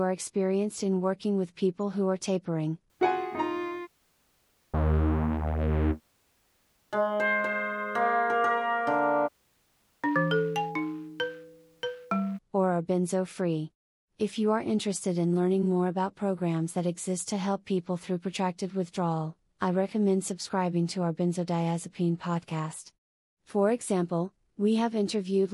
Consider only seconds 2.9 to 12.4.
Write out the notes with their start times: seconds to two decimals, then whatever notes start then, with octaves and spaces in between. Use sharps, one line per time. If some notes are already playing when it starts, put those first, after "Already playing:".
3.01 F4 F#4 G#4 F#5 G#5
3.35 D#4 F4 A#5
4.74 D#2
6.93 G#3
7.20 C5
7.44 C5
7.95 A#3
8.30 A#4
8.44 A#4
8.87 D3
10.04 D4
10.16 E3
10.31 A4
10.56 G#5
10.75 D#4
11.20 B4
11.83 B4
12.11 G3